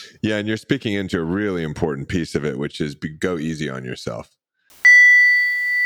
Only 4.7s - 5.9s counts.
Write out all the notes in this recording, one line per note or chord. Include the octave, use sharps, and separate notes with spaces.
B6